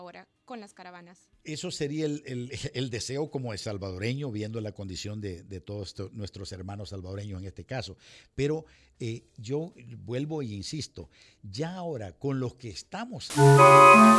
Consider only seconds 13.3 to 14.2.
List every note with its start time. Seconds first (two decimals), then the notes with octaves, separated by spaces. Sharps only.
13.36 C#3 D4
13.58 F4 G4 C#5 B5 C6 D#6
13.95 A3